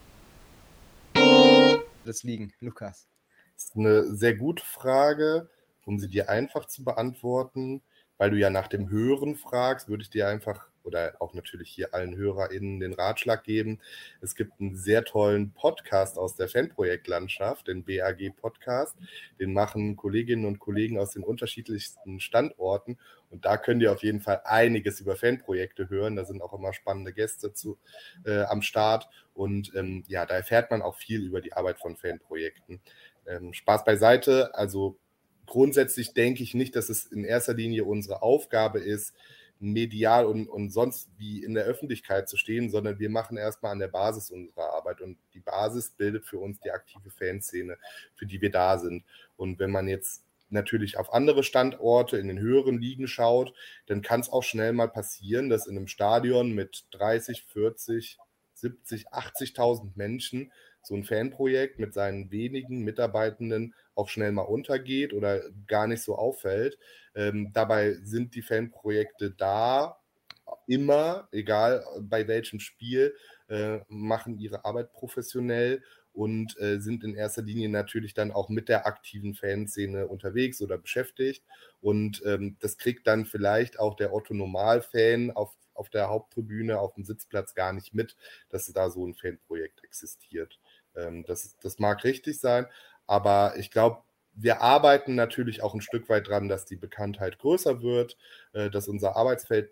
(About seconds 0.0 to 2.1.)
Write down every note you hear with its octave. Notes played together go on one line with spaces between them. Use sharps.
D3 B3 C4 A#4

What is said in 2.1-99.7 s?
das liegen, Lukas? Das ist eine sehr gute Frage, um sie dir einfach zu beantworten. Weil du ja nach dem Hören fragst, würde ich dir einfach oder auch natürlich hier allen HörerInnen den Ratschlag geben. Es gibt einen sehr tollen Podcast aus der Fanprojektlandschaft, den BAG Podcast. Den machen Kolleginnen und Kollegen aus den unterschiedlichsten Standorten. Und da könnt ihr auf jeden Fall einiges über Fanprojekte hören. Da sind auch immer spannende Gäste zu, äh, am Start. Und ähm, ja, da erfährt man auch viel über die Arbeit von Fanprojekten. Ähm, Spaß beiseite. Also grundsätzlich denke ich nicht, dass es in erster Linie unsere Aufgabe ist, medial und, und sonst wie in der Öffentlichkeit zu stehen, sondern wir machen erstmal an der Basis unserer Arbeit und die Basis bildet für uns die aktive Fanszene, für die wir da sind. Und wenn man jetzt natürlich auf andere Standorte in den höheren Ligen schaut, dann kann es auch schnell mal passieren, dass in einem Stadion mit 30, 40, 70, 80.000 Menschen so ein Fanprojekt mit seinen wenigen Mitarbeitenden auch schnell mal untergeht oder gar nicht so auffällt. Ähm, dabei sind die Fanprojekte da, immer, egal bei welchem Spiel, äh, machen ihre Arbeit professionell und äh, sind in erster Linie natürlich dann auch mit der aktiven Fanszene unterwegs oder beschäftigt. Und ähm, das kriegt dann vielleicht auch der Otto-Normal-Fan auf, auf der Haupttribüne, auf dem Sitzplatz gar nicht mit, dass da so ein Fanprojekt existiert. Ähm, das, das mag richtig sein, aber ich glaube, wir arbeiten natürlich auch ein Stück weit dran, dass die Bekanntheit größer wird, äh, dass unser Arbeitsfeld